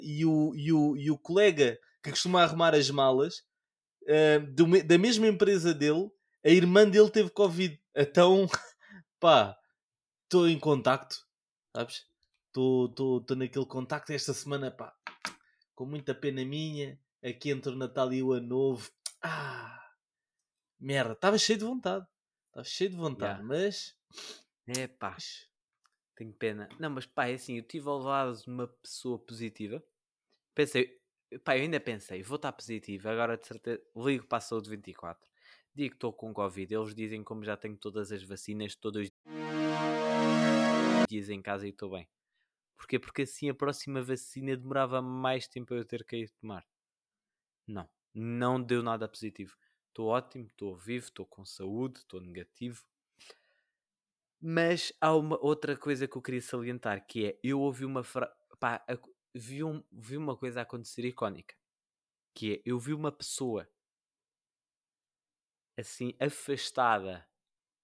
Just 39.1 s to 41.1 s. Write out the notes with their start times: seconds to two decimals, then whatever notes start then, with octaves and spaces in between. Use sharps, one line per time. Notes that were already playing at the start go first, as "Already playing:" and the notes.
39.24 D#3 A#3 D#4
39.92 D#3 A#3 D#4 C#5 E5
40.60 D#3 F#3 A#3 D#4 B4 D#5